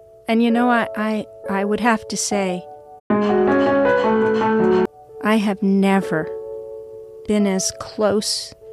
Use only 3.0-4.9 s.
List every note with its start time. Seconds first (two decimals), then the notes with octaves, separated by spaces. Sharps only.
3.10 G#3
3.29 F#4
3.47 C#4
3.66 C#4
3.85 B4
4.04 A3
4.22 A3
4.41 A3
4.60 F#3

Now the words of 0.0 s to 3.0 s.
And you know, I, I, I would have to say,